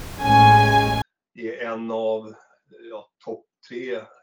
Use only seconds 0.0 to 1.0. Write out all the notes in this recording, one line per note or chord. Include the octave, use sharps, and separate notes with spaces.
A1 A2 G#3 C#4 G#5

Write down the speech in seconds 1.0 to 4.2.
är en av ja, topp tre